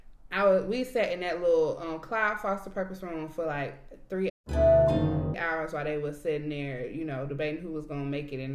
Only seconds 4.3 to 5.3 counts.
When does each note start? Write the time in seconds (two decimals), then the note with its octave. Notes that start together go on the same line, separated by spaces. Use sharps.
4.49 D2 B2 D4 E4 B4
4.88 F#1 D#3 F3 D#4 F5